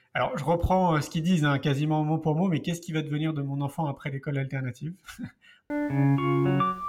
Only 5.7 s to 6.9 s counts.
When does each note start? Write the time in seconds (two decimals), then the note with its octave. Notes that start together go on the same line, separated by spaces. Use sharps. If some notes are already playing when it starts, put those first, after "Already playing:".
Already playing: D4
5.90 C#3
6.18 F4 C#6
6.46 F#3
6.60 D6